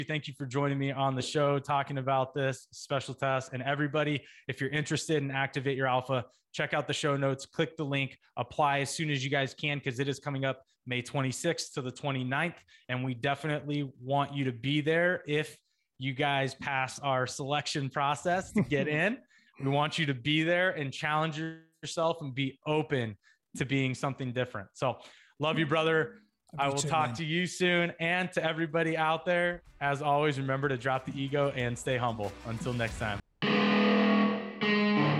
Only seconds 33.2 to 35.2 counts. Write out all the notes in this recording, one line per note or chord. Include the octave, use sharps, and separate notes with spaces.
G#3 B3
G#3
A2 D3